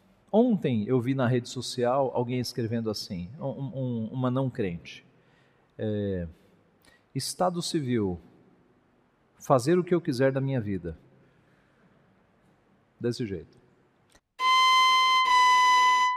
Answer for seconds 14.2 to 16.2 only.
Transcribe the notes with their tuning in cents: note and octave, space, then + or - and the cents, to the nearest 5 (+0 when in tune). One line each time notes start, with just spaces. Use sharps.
C6 -20
B5 +25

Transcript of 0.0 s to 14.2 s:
ontem eu vi na rede social alguém escrevendo assim, um, um, uma não crente. É, Estado civil, fazer o que eu quiser da minha vida. Desse jeito.